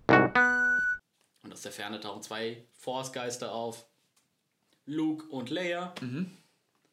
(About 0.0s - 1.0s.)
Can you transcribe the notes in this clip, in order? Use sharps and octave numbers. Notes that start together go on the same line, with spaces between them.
C2 G#2 F#4
B3 F#6